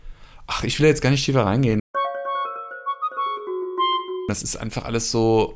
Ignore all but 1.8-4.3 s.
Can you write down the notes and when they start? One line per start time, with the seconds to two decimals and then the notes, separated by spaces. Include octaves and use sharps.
1.95 C#5 C#6
2.04 F5
2.15 C#5
2.25 C#5 C#6
2.35 C5
2.45 A#4
2.56 A#4
2.71 C5
2.86 C#6
3.02 D#6
3.11 C5
3.17 A#4 C#6
3.26 G#4
3.37 G#4
3.47 F#4
3.62 F4
3.77 F4 C6
3.93 F4
4.08 F#4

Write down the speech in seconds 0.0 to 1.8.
Ach, ich will jetzt gar nicht tiefer reingehen.